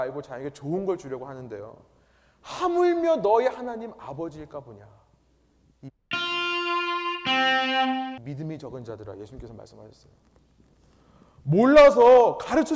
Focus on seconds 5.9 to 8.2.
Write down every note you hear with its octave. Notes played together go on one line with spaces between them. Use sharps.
F4
C4